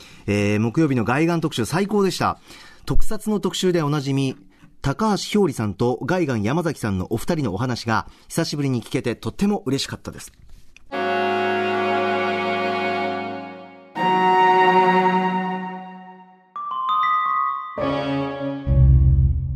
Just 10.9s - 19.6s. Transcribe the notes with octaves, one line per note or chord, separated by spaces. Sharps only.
G#2 F#3 A#3 C#4
F#3 A#5
D6
C6
D#6
B6
C#6
C#3 C#4 C#5 D5
E1 C2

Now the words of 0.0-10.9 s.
えー木曜日の外眼特集最高でした。特撮の特集でおなじみ、高橋ひょうりさんとガイガン山崎さんのお二人のお話が久しぶりに聞けてとっても嬉しかったです。